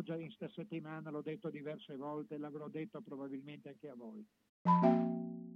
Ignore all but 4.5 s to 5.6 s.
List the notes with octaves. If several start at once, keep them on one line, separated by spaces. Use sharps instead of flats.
F3 A5 B5
A#3 C4 F#4 E5 G5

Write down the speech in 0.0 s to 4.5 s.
già in sta settimana, l'ho detto diverse volte, l'avrò detto probabilmente anche a voi.